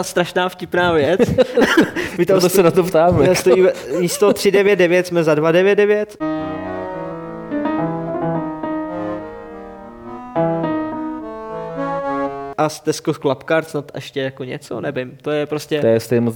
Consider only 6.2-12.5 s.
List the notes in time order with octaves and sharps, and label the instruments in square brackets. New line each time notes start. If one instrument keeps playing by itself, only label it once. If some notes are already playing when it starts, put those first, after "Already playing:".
Already playing: [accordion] D#3 [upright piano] D#4
[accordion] F#2
F#3
E3
A2
[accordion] G#3 [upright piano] D4
[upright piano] D#4
[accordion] C3 [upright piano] E3 E4
[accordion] F2 [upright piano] E4
[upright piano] F4
E3 E4
[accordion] D#3 [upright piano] D#4
[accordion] F3 [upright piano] D#4
[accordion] G#2
A#3
G3
A#2
B3
[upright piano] E3 E4 [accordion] G3
[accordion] A#2 [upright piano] D#4
[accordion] B3 [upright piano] D#4
[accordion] A3
E3
C#4
C#3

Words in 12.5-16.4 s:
a z Tesco Club Card snad ještě jako něco, nevím. To je prostě, To je stejně moc